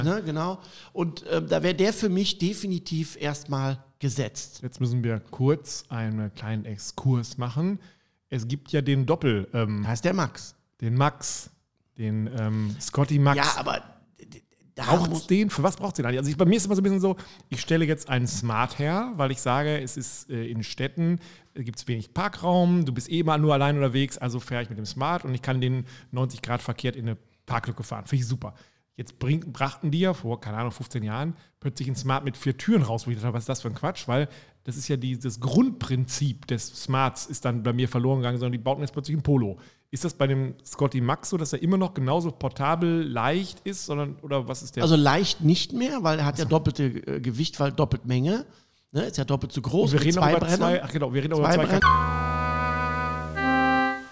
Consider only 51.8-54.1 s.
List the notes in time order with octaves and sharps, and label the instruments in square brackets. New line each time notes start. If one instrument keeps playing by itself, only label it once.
[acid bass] D#2 [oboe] B3 [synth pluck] C6 C#6 F#6
[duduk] C4 [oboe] G4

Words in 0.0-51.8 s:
ne? genau. Und ähm, da wäre der für mich definitiv erstmal gesetzt. Jetzt müssen wir kurz einen kleinen Exkurs machen. Es gibt ja den Doppel, ähm, ist der Max. den Max, den ähm, Scotty Max. Ja, aber d- d- da Braucht muss, es den? Für was braucht es den eigentlich? Also ich, bei mir ist es immer so ein bisschen so, ich stelle jetzt einen Smart her, weil ich sage, es ist äh, in Städten, gibt es wenig Parkraum, du bist eh mal nur allein unterwegs, also fahre ich mit dem Smart und ich kann den 90 Grad verkehrt in eine Parklücke fahren. Finde ich super. Jetzt bring, brachten die ja vor, keine Ahnung, 15 Jahren plötzlich ein Smart mit vier Türen raus, wo ich dachte, was ist das für ein Quatsch? Weil das ist ja dieses Grundprinzip des Smarts ist dann bei mir verloren gegangen, sondern die bauten jetzt plötzlich ein Polo. Ist das bei dem Scotty Max so, dass er immer noch genauso portabel, leicht ist, sondern, oder was ist der? also leicht nicht mehr, weil er hat ja doppelte äh, Gewicht, weil doppelt Menge. Ne, ist ja doppelt so groß. wir mit reden auch über zwei, ach genau, wir reden auch über Zwei zwei Brenner,